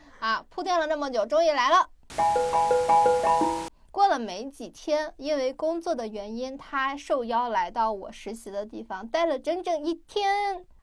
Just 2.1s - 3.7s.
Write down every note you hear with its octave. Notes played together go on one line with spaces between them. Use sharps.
E5 G#5 B5
B4
E5 G#5 B5
B4
E5 G#5 B5
B4
E5 G#5 B5
E4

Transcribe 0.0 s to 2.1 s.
啊，铺垫了这么久，终于来了。